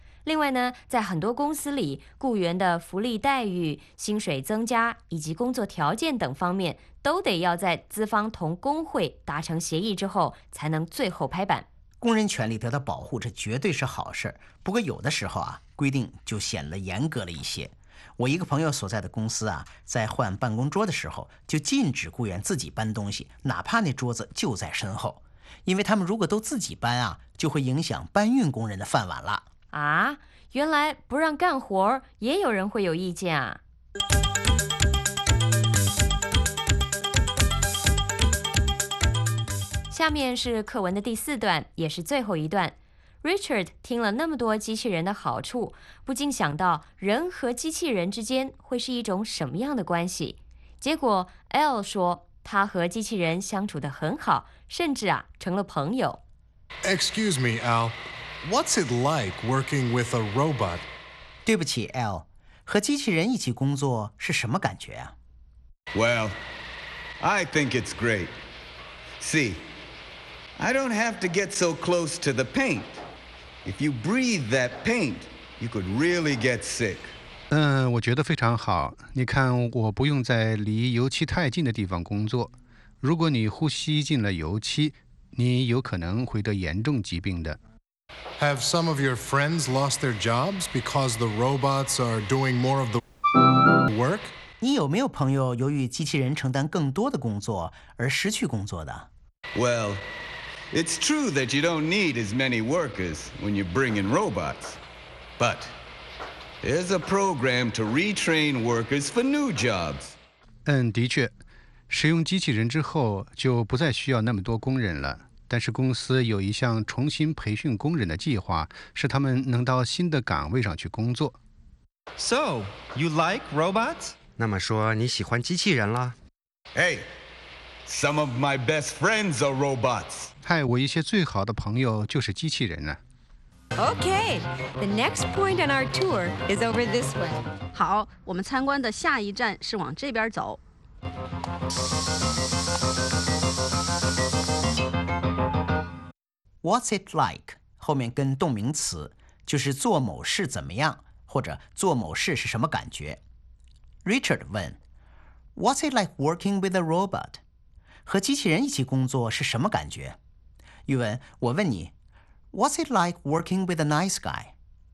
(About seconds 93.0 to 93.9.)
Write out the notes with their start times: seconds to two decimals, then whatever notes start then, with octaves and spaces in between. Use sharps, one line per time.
93.24 D6
93.34 C3 E3 G3 C4 E6
93.65 C3 E3 G3 C4 F6